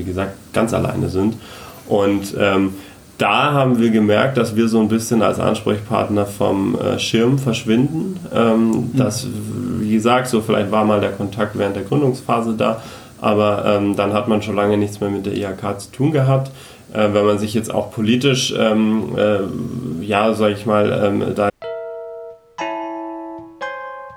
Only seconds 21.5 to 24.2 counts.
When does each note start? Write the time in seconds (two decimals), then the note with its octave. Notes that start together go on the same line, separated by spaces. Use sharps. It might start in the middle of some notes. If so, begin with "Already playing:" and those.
21.62 A#4 E5
22.58 E4 C#5 E5 G#5 A5 B5
23.61 C5 C#5 G#5 C6 G6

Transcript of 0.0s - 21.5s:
gesagt, ganz alleine sind. Und ähm, da haben wir gemerkt, dass wir so ein bisschen als Ansprechpartner vom äh, Schirm verschwinden. Ähm, mhm. Das, wie gesagt, so vielleicht war mal der Kontakt während der Gründungsphase da, aber ähm, dann hat man schon lange nichts mehr mit der IHK zu tun gehabt. Äh, wenn man sich jetzt auch politisch, ähm, äh, ja, sag ich mal, ähm, da